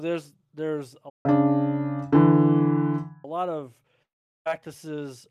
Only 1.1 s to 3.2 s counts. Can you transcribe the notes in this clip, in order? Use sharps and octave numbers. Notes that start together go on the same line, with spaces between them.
C#3 D4
D3 E3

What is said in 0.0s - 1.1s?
there's there's a